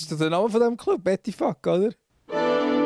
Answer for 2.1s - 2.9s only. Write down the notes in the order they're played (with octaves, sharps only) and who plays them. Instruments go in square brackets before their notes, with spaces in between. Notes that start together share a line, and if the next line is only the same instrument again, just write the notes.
[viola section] E3 B3 D4 A4 D5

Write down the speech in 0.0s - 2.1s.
Ist das der Name von dem Club? Etifak, oder?